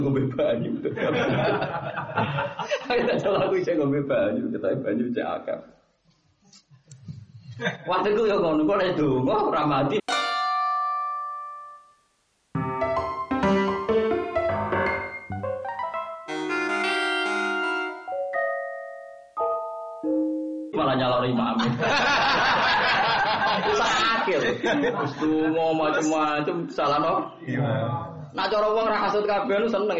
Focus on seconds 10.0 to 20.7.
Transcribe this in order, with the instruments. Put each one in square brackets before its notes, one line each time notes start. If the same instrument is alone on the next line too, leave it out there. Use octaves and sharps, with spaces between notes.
[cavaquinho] D5 F5 F#5
[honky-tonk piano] C3
E5
C6
C4
G3
C6
A3
F4
E5
G#1
G1
C7
[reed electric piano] G2 F#5
C5 C#5
G5 A#5
E5 B5
E5 C6
[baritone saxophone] D#3 [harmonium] D#4 F#4 F#5
[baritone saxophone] G#2 [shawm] F4
[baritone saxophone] G#3 [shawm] F5
[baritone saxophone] G4
G#3
E4
[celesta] C#5 F#5
C#5 E5 F5 D#6 A#6 B6
A#4 E5 G#5 A5 D#6
D#4 A#4 C5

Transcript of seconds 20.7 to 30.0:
malah nyalon imam. Terus donga macam-macam salah no. Nah cara wong ra hasud kabeh lu seneng